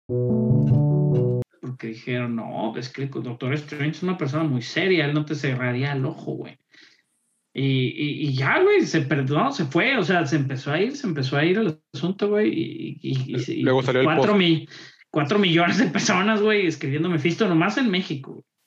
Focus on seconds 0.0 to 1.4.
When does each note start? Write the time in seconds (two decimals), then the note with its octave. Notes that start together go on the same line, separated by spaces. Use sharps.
0.09 B2
0.29 A3
0.50 D3
0.70 D3
0.90 F#3
1.11 B2